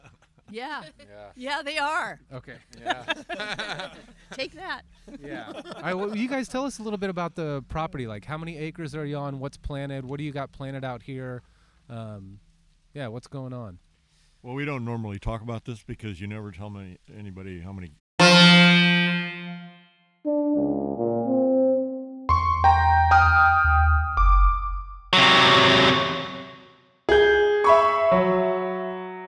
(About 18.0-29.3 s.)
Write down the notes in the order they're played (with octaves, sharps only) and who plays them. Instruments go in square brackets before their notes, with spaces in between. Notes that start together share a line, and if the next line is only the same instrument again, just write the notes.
[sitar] F3
[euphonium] D4
C#2
A#2
C4
[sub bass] E2 [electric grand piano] C6 C#6
[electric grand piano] G5 A#5
G5 D#6 F6
[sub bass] D#2
[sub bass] F#1 [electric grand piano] D6
[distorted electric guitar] C3 F#3
[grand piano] G#4 G6
[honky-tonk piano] E5 B5 C#6
[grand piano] F#3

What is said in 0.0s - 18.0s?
yeah Yeah. yeah they are Okay. Yeah. Take that Yeah. All right. Well, you guys tell us a little bit about the property. Like, how many acres are you on? What's planted? What do you got planted out here? Um, yeah. What's going on? Well, we don't normally talk about this because you never tell me, anybody how many